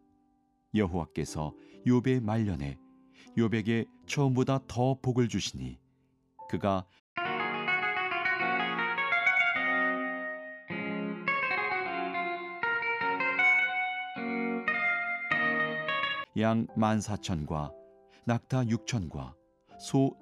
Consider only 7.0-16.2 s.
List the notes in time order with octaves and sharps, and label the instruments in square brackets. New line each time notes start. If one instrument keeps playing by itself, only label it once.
[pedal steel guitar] F4
D#3 F#3 A#3 F#4
G#4
G#4
F#4
G#4
F#4
F4
F#4
F3 A#3 C#4 F#4
G#4
A#4
C#5
F5
F#5
F5
F#3 C4 D#5
F3 G#3 C#4
C#5
C5
F#4
G#4
F#4
F#3 C#4 F4
F4
A#4
A#4
F#3 C#4 A#4
C5
F#5
F#5
F#3 A#3 C#4
D#5
F5
D#3 A#3 C#4 D#5
D#5
C#5
C#5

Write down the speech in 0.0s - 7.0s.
여호와께서 욥의 말년에 욥에게 처음보다 더 복을 주시니 그가